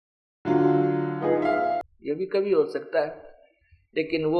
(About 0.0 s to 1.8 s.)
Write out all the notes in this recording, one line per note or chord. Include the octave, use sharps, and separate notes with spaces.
D3 F#3 F4
B3 D#4 F4 G#4
E5 F5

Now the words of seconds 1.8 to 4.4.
ये भी कभी हो सकता है। लेकिन वो